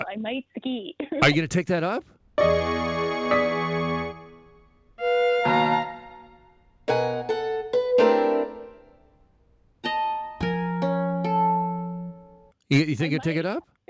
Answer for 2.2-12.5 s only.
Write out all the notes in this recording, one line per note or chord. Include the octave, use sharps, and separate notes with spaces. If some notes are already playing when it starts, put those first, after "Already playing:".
E2 G#4 D5 D#5 C#6
D5 D#6 B6
B4 F5
D#2 B2 F#3 A5 A#5
B2 A#4 F#5 G#5
A4 F#5
B4
A3 C4 D4 E4 G4 A#4
D#5 A5 A#5
F3 A#4 G#5
C#4
A4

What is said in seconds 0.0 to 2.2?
I might ski. are you going to take that up?